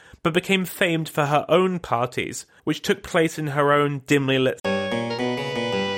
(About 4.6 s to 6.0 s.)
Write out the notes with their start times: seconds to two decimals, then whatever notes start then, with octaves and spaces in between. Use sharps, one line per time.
4.65 G2 C#5
4.92 A#2
5.10 A#4
5.19 B2 B4
5.38 C#3
5.56 A#2
5.73 G2